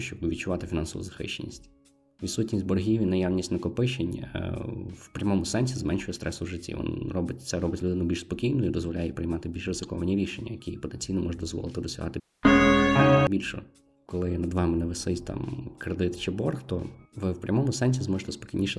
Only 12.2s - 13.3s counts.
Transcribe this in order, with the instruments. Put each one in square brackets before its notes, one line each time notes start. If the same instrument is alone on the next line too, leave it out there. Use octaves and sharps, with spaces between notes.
[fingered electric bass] E1 C#4 [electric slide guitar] G#3 A#3 B3 [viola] C#5
[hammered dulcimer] F#2 F#5 [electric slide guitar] C#3 D#4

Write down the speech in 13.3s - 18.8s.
більше. Коли над вами не висить там кредит чи борг, то ви в прямому сенсі зможете спокійніше